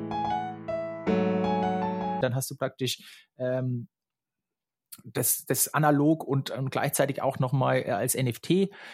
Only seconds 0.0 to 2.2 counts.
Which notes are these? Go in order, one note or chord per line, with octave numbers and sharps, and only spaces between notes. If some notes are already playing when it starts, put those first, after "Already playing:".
Already playing: A2 E3 G#3
G#5
G#5
F#5
E5
G#2 F#3 A3
G#5
F#5
A5
G#5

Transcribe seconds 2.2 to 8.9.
Dann hast du praktisch ähm, das, das analog und, und gleichzeitig auch nochmal als NFT.